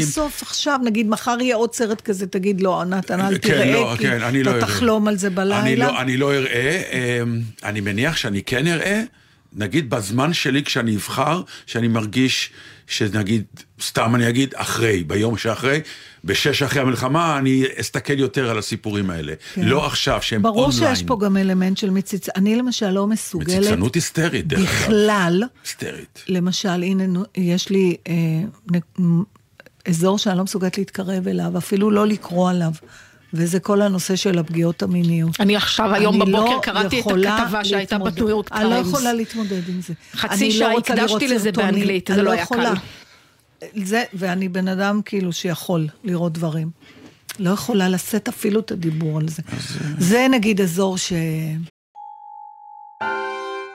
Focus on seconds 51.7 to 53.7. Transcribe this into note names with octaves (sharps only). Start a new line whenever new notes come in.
G#5 A5
E4 G4 C5 G5 A5 F6 F#6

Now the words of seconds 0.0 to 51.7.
בסוף עכשיו? נגיד, מחר יהיה עוד סרט כזה, תגיד, לא, נתן, אל כן, תראה, לא, כי כן, לא אתה אראה. תחלום על זה בלילה. אני לא, אני לא אראה, אמ, אני מניח שאני כן אראה, נגיד בזמן שלי כשאני אבחר, שאני מרגיש שנגיד, סתם אני אגיד, אחרי, ביום שאחרי, בשש אחרי המלחמה, אני אסתכל יותר על הסיפורים האלה. כן. לא עכשיו, שהם ברור אונליין. שיש פה גם אלמנט של מציצ... אני למשל לא מסוגלת מציצנות היסטרית, דרך אגב. בכלל. היסטרית. למשל, הנה, יש לי אה, נ- אזור שאני לא מסוגלת להתקרב אליו, אפילו לא לקרוא עליו, וזה כל הנושא של הפגיעות המיניות. אני עכשיו, היום אני בבוקר לא קראתי את הכתבה שהייתה. בניו יורק אני לא טיימס. יכולה להתמודד עם זה. חצי אני שעה לא הקדשתי לזה סרטונים, באנגלית, אני זה לא לא היה יכולה. קל. זה, ואני בן אדם כאילו שיכול לראות דברים. לא יכולה לשאת אפילו את הדיבור על זה. זה נגיד אזור ש...